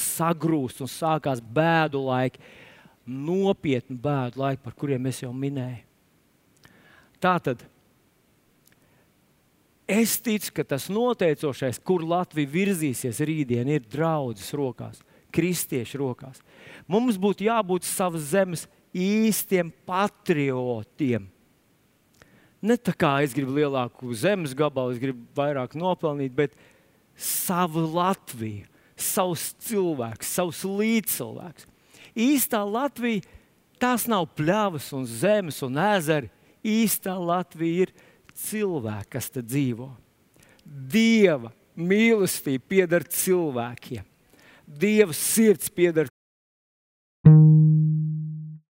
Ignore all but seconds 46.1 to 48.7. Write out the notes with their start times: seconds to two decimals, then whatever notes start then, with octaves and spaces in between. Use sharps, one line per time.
47.26 D#3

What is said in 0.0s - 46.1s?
sagrūst un sākās bēdu laiki, nopietni bēdu laiki, par kuriem es jau minēju. Tā tad es ticu, ka tas noteicošais, kur Latvija virzīsies rītdien, ir draudzes rokās, kristiešu rokās. Mums būtu jābūt savas zemes īstiem patriotiem Ne tā kā es gribu lielāku zemes gabalu, es gribu vairāk nopelnīt, bet savu Latviju, savus cilvēkus, savus līdzcilvēkus. Īstā Latvija tās nav pļavas un zemes un ezeri. Īstā Latvija ir cilvēki, kas te dzīvo. Dieva mīlestība pieder cilvēkiem. Dieva sirds pieder